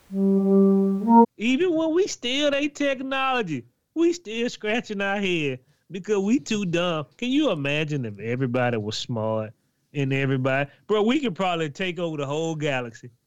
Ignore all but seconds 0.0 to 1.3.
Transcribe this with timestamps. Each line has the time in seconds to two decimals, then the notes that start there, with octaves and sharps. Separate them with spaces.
0.10 G3
0.42 G3
0.99 G#3
1.04 A#3